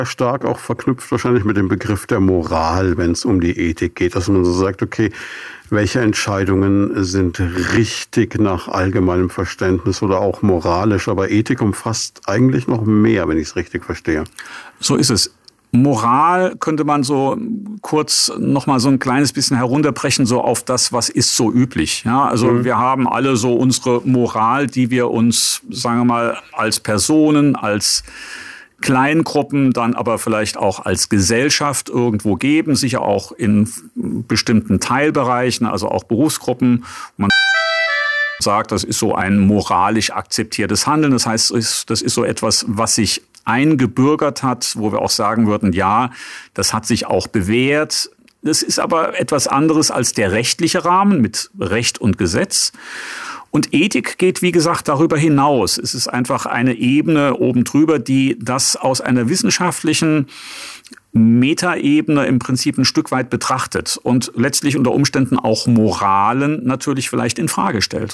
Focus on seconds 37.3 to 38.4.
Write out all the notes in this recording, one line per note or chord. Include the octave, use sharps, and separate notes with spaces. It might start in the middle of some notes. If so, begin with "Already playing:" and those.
Already playing: G5
E5
D5